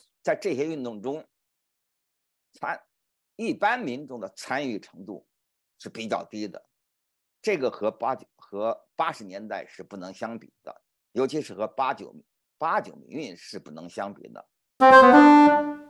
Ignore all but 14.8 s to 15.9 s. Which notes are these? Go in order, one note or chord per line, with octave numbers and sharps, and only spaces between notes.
C4
C5
B3
D4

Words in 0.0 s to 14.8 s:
在这些运动中，参一般民众的参与程度是比较低的。这个和八九和八十年代是不能相比的，尤其是和八九八九民运是不能相比的。